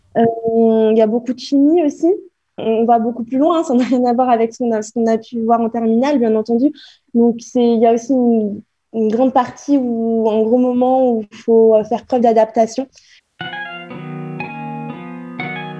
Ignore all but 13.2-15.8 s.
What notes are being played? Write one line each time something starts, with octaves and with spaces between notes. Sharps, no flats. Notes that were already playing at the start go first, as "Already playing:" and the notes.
F3 B3 F#5
G#5
F5
D#3 F#3 B3
D#3 A#3 C#4 G#5
F3 B3
D#3 F#3 B3 F#5
G#5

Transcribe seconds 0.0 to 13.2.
Euh, il y a beaucoup de chimie aussi. On va beaucoup plus loin, ça n'a rien à voir avec ce qu'on a, qu'on a, pu voir en terminale, bien entendu. Donc, il y a aussi une, une, grande partie ou un gros moment où il faut faire preuve d'adaptation.